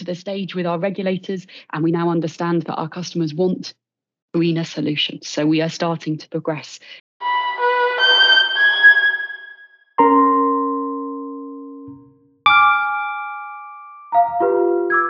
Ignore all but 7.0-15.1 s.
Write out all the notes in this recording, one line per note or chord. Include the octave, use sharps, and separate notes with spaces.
B5
B4
G6
G#6
C#4 A#4 A#5 C6
G#5 D6 F6
F5 A#5
F4 G4 B4
D6 E6 G#6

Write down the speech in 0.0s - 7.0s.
the stage with our regulators, and we now understand that our customers want greener solutions. So we are starting to progress